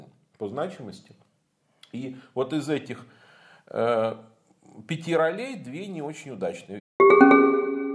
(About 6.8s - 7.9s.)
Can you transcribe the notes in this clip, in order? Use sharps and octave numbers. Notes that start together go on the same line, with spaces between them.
G4
G#4
C#4
G#4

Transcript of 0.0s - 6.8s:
им по значимости. И вот из этих э, пяти ролей две не очень удачные.